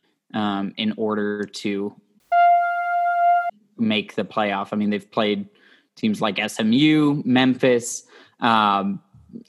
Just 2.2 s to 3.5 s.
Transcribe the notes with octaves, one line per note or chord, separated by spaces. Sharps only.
F5